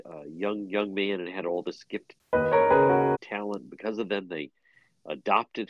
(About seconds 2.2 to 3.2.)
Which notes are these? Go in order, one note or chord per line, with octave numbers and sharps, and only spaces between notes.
D#2 B4 D#5
A#4 C#5
C#3 G#4 B4
F#4 A#4